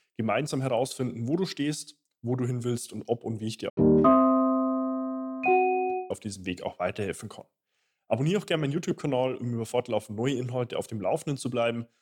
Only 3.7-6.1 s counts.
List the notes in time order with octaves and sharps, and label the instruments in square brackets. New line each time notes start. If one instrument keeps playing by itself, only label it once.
[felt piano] D#2 D#3 G3
[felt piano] C4 [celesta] E5 C6 D#6
[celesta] F#4 F#5 D#7